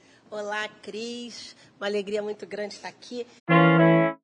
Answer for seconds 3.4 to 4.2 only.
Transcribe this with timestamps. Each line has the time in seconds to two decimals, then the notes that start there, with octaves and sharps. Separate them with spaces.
3.48 E3 F3 A#3 C#4 F4
3.78 A3 C#4 E4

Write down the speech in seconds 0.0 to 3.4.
Olá, Cris. Uma alegria muito grande estar aqui.